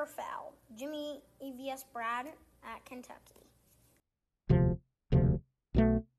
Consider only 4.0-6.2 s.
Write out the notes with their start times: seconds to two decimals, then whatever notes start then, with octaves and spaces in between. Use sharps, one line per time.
4.49 E1 D2 C3 F3
5.12 E1 D2 C3 F3
5.74 B1 B2 A3